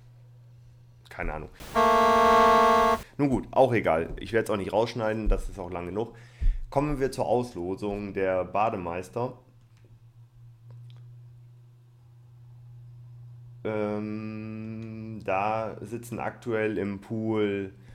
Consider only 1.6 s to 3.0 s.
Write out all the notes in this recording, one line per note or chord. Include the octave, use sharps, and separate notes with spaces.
A3 A#3